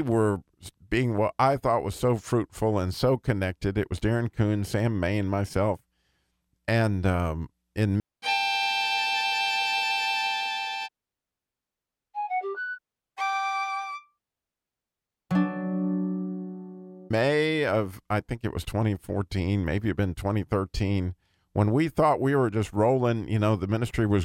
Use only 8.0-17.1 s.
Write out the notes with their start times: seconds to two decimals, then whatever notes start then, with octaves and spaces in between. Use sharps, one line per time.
8.23 G5 A5
12.14 G#5
12.29 F#5
12.41 G4
12.55 F#6
13.18 G5 D6
15.31 F#3 D4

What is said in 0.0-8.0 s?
were being what I thought was so fruitful and so connected. It was Darren Coon, Sam May, and myself, and um, in